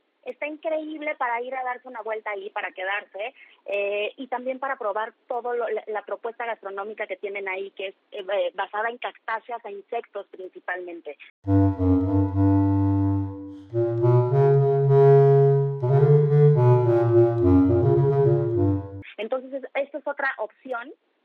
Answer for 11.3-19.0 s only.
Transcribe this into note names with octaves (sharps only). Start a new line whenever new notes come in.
G2
F#2
G2
G2
A#2
B2
C#3
C#3
C#3
B2
C#3
D3
D3
B2
A#2
A#2
F#2
A#2
C#3
C#3
C#3
A#2
G2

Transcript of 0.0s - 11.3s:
está increíble para ir a darse una vuelta ahí, para quedarse eh, y también para probar todo la, propuesta gastronómica que tienen ahí, que es eh, basada en cactáceas e insectos principalmente.